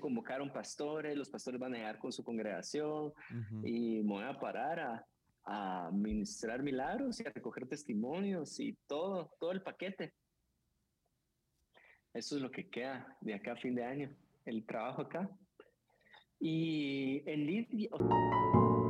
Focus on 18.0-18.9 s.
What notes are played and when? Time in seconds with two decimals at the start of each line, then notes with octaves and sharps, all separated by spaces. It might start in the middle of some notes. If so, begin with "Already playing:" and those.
Already playing: A#1 A#2 F#3 A3
18.11 A#5
18.32 B5
18.53 A#1 A#2 F#3 A3 C6